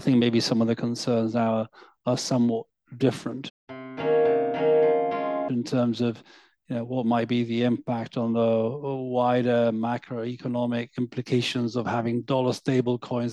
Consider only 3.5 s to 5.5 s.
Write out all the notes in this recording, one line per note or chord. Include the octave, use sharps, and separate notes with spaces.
C3
D#3 F#3 A#3 C#4
C3
D#3 F#3 A#3 C#4
F3
G#3 C#4 F4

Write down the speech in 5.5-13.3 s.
in terms of you know, what might be the impact on the wider macroeconomic implications of having dollar stable coins